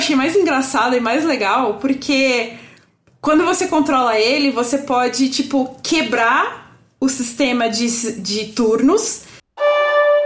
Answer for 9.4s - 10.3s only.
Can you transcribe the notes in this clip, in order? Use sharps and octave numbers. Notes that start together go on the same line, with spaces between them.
D5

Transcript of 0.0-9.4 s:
achei mais engraçada e mais legal, porque quando você controla ele, você pode, tipo, quebrar o sistema de, de turnos,